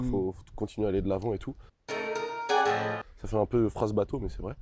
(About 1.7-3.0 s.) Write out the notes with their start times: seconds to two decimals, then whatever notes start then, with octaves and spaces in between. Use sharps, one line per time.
1.89 A3 D#4 A#4
2.15 A#4
2.49 G#4 D5 F#5 G#5
2.65 A2 F3 D#5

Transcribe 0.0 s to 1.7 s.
qu'il Mm. faut, faut continuer à aller de l'avant et tout.